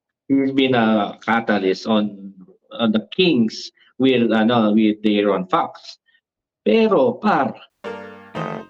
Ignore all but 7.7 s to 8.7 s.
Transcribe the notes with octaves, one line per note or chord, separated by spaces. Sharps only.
G2 A#3 A4 A#4 D5
F#1 D#3 E3 A3 D#4 C5 D#5